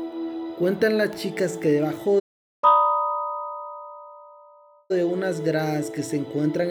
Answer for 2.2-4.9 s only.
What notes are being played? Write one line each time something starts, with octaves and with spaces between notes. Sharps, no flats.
D5 A#5 B5 D#6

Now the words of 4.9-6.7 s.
de unas gradas que se encuentran